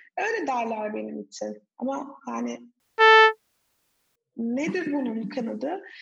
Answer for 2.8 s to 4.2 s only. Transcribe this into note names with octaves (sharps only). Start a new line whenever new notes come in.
A4